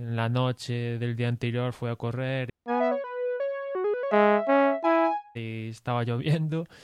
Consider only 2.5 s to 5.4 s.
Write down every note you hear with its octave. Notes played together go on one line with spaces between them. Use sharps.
B3 G#5
E5
C#5
B4
C#5
F#4
G#4
B4
C#5
G#3 E5
C#4
E4 G#5